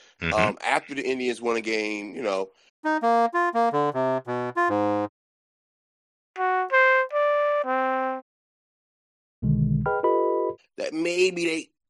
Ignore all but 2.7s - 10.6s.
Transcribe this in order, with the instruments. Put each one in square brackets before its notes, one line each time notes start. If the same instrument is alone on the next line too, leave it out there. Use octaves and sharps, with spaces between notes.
[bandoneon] D#4
A#3
F4
A#3
D3
C3
B2
F4
G#2
[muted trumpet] F#4
C5
D5
C4
[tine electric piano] B1 B2 D3 D#3 G#3
G#4 B4 D#5 G5 B5 F6
F4 G4 A4 B4 D#5 B5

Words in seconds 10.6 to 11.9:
that maybe they